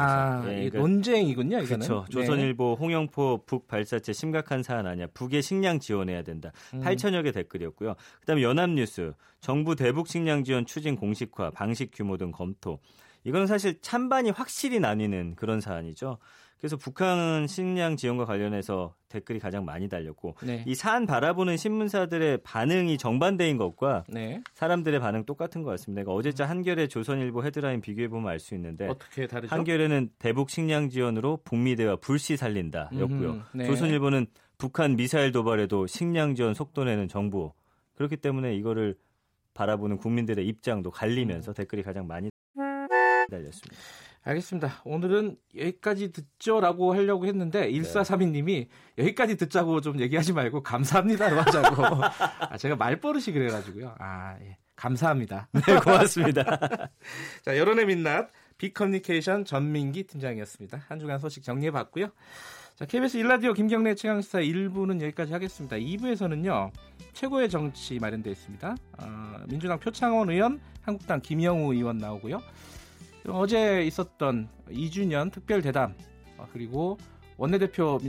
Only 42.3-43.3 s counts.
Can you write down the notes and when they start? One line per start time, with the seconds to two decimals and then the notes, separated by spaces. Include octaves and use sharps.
42.55 C#4
42.88 F#4 B4 A5